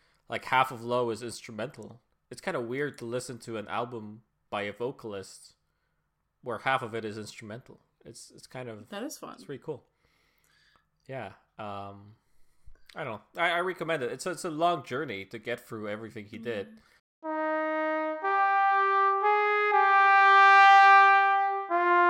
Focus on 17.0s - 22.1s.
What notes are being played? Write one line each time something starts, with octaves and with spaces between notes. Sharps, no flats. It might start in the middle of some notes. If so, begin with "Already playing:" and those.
D#4
G4
G#4
G4
F4